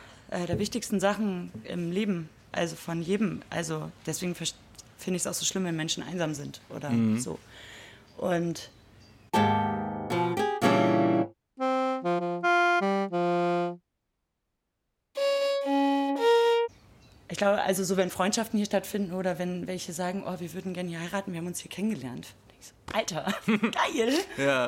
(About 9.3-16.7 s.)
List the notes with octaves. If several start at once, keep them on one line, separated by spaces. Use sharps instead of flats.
D#2 G#2 G#3 B3 G4 A5
B2 F3
G4 G#4
A#2 C#3 E3 G3 C#4 D4
C4
F3
F3
F4
G3
F3
C#5
C#4
A#4